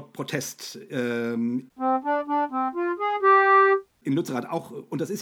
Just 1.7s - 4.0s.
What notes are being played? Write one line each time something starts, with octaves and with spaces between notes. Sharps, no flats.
C4
D4
D4
C4
F4
G#4
G4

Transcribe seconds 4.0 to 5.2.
in Lützerath, auch, und das ist